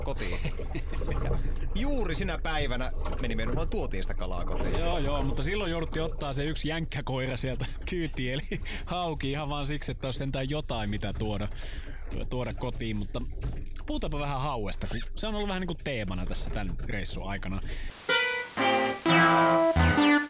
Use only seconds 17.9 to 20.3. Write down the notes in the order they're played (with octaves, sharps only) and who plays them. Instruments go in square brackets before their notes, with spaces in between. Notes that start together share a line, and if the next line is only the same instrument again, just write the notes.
[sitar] A#4 B4
A2 C4 G4
[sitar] F2 A#2 E3 [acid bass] E4
[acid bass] E2 [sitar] G2 B3
[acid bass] D4